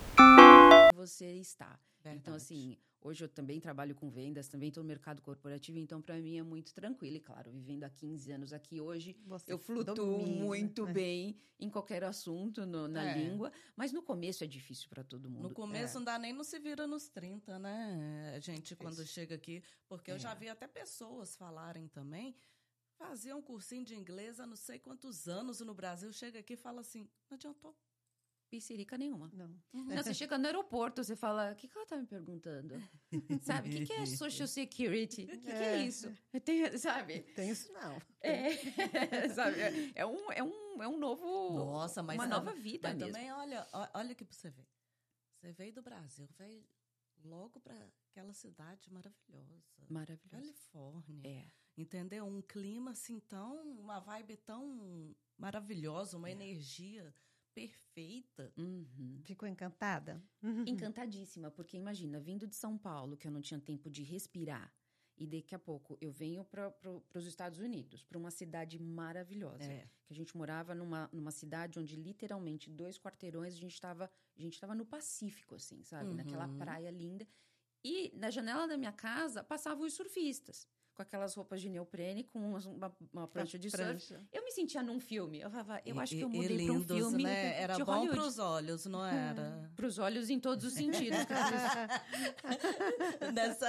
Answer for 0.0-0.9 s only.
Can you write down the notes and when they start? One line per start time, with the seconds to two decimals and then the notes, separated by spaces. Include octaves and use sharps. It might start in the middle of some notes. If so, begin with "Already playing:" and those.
0.18 C4 D6 E6 D7
0.37 D4 F4 B4 G#5 C6 C#6
0.71 E5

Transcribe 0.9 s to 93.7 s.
você está. Verdade. Então, assim, hoje eu também trabalho com vendas, também estou no mercado corporativo, então, para mim é muito tranquilo. E, claro, vivendo há 15 anos aqui hoje, Você eu flutuo domina, muito né? bem em qualquer assunto, no- na É. língua. Mas no começo é difícil para todo mundo. No começo É. não dá nem não se vira nos 30, né? A gente, quando chega aqui. Porque eu já É. vi até pessoas falarem também. Faziam um cursinho de inglês há não sei quantos anos no Brasil. Chega aqui e fala assim: não adiantou. Piscirica nenhuma. Não. Não, você chega no aeroporto, você fala, o que, que ela tá me perguntando? sabe, o que, que é Social Security? O que, que é. isso? Eu tenho, sabe? Tem isso não. É, sabe? É um, é um, é um novo... Nossa, mas... Uma nova vida mas mesmo. também, olha, olha aqui pra você ver. Você veio do Brasil, veio logo pra aquela cidade maravilhosa. Maravilhoso. Califórnia. É. Entendeu? Um clima assim tão. Uma vibe tão maravilhosa, É. uma energia perfeita. Uhum. Ficou encantada? Encantadíssima, porque imagina, vindo de São Paulo, que eu não tinha tempo de respirar, e daqui a pouco eu venho para os Estados Unidos, para uma cidade maravilhosa. É. Que a gente morava numa, numa cidade onde literalmente dois quarteirões a gente estava a gente estava no Pacífico, assim, sabe? Naquela praia linda. E na janela da minha casa passavam os surfistas. Com aquelas roupas de neoprene, com umas- uma, uma prancha de prancha. surf. Eu me sentia num filme. Eu falava, eu acho E- que eu mudei para um filme né? Era de bom para os olhos, não era? Para os olhos em todos os sentidos. Nessa